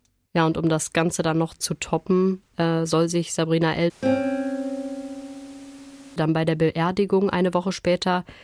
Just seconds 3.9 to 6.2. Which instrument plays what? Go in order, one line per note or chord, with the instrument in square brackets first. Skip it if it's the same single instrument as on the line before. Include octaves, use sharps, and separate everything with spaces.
[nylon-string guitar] C4 C#4